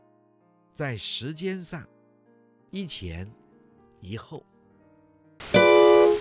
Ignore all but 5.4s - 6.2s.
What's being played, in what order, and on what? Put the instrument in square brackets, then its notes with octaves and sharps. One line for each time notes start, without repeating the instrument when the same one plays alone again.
[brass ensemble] F4 G#4 [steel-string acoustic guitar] B4 D5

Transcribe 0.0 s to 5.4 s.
在时间上一前一后，